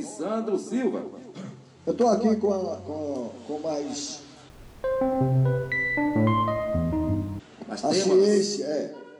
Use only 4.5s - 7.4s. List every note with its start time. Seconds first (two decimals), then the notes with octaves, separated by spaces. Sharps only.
4.84 C5
5.01 C4
5.21 C3
5.45 B4
5.72 B6
5.97 D4
6.16 A2
6.27 C6
6.48 D#5
6.74 E2
6.93 D#4
7.08 G2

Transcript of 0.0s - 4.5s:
Sandro Silva. Eu estou aqui com, a, com, com mais